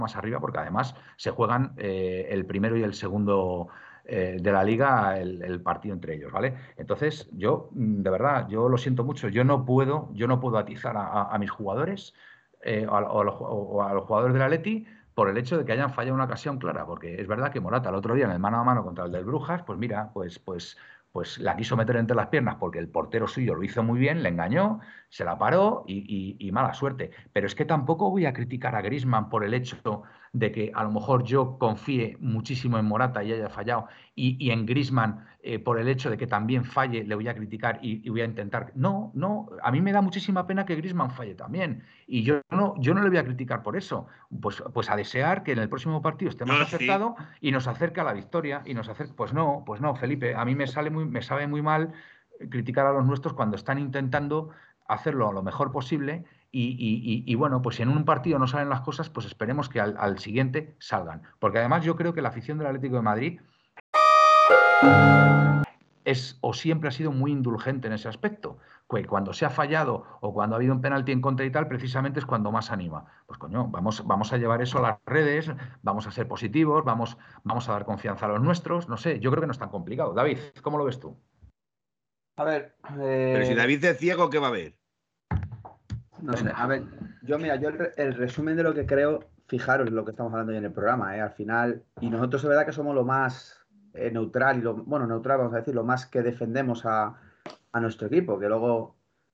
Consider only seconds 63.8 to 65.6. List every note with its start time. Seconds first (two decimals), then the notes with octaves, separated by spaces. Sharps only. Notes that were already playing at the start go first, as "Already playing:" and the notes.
63.95 D#5 D6
64.50 G#4 B4 C5 F5
64.82 G#2 D3 C#4 B4